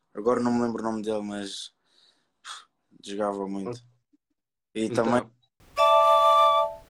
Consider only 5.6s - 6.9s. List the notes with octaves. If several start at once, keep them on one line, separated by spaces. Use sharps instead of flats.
D5 E5 A5 D6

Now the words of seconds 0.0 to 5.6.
Agora não me lembro o nome dele, mas pff, jogava muito. E então, também.